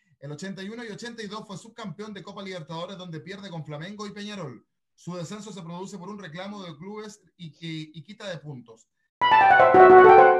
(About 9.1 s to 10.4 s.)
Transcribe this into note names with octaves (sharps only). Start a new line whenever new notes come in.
B5
A5
G5
F#5
C5 E5
F#4
E5
F#4
F#5
A4 G5
C5 F#5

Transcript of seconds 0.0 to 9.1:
el 81 y 82 fue subcampeón de Copa Libertadores donde pierde con Flamengo y Peñarol. Su descenso se produce por un reclamo de clubes y, y, y quita de puntos.